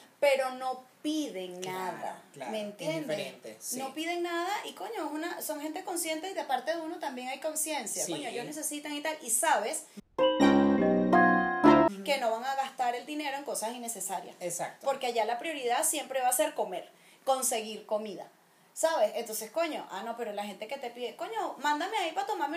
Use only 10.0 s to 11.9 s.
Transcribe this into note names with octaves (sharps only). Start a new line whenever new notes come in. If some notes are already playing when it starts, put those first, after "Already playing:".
D#4 C5 B5 F#7
C#2 C#4 G5 A#6
B1 G4 D#5
F4 D#5 F5 F#5 G#6
D2 D4 E4 F4 C5 E5 A#5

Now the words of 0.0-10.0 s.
pero no piden Claro, nada, claro, ¿me es entiendes? sí. No piden nada y coño, una, son gente consciente y de parte de uno también hay conciencia. Sí. Coño, ellos necesitan y tal, y sabes